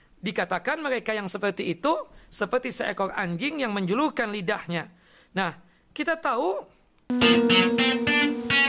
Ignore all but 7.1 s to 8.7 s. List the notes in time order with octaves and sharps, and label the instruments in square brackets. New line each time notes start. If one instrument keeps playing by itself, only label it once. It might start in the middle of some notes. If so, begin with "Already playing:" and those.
Already playing: [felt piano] B3
[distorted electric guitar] F3 [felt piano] A#3
[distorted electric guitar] F#3
C4
D4
C#4